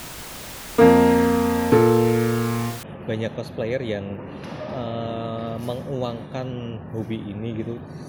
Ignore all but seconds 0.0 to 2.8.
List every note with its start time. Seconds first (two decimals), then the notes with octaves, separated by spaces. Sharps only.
0.78 F2 A#3
1.72 A#2 A4